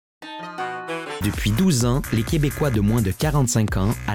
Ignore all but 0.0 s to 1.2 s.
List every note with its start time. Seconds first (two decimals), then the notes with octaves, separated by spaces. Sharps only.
0.22 D#4 A5
0.39 F3 D#5
0.58 B2 F#4 C#6
0.88 E3
1.06 D3 C4 A4